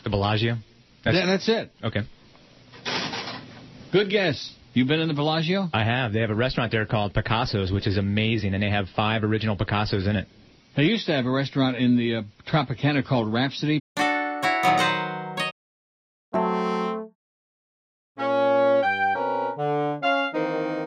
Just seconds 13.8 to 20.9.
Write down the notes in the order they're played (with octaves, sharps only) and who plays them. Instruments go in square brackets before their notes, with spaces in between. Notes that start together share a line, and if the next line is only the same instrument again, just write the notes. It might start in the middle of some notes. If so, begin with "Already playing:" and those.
[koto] D4 F#4 A4
E4 F#4 C#5
A#2 D#3 F#3 B3
B4 C5 F#5 A#5
C#5 D#5
[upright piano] F#3 [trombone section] A3 [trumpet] C4 [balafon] E5 A5
[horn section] A#2 C#4
G2 G5
B2 C4 C#4 A#4 B4
D3
C#4 F5
D#3 E3 A#3 C4 D#4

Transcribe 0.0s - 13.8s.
The Bellagio? That's, that's it. Okay. Good guess. You've been in the Bellagio? I have. They have a restaurant there called Picasso's, which is amazing, and they have five original Picasso's in it. They used to have a restaurant in the uh, Tropicana called Rhapsody.